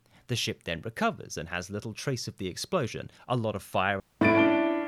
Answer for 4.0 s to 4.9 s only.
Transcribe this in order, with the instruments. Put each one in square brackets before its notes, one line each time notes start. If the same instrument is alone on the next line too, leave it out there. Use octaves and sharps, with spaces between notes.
[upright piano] A2 A6 D7 [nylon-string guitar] E4
[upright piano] C#4 D4 G7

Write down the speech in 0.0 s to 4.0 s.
The ship then recovers and has little trace of the explosion, a lot of fire,